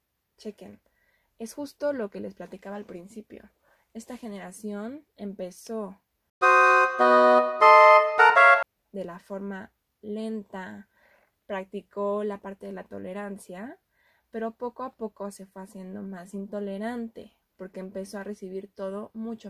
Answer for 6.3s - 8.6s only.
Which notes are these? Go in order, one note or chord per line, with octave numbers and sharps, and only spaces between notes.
F#4 C5 D#6
B3 F#4 D#5
A4 D#5 C6
A4 A#4 F#5 A#5
C#5 E5 F5